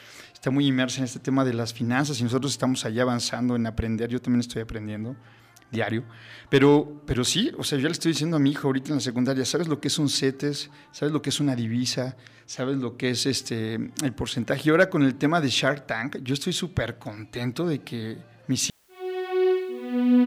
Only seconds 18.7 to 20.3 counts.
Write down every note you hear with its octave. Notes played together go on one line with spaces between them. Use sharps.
F#4
B3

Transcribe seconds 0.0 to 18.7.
está muy inmersa en este tema de las finanzas y nosotros estamos allá avanzando en aprender. Yo también estoy aprendiendo diario. Pero, pero sí, o sea, yo le estoy diciendo a mi hijo ahorita en la secundaria, ¿sabes lo que es un CETES? ¿Sabes lo que es una divisa? ¿Sabes lo que es este, el porcentaje? Y ahora con el tema de Shark Tank, yo estoy súper contento de que mis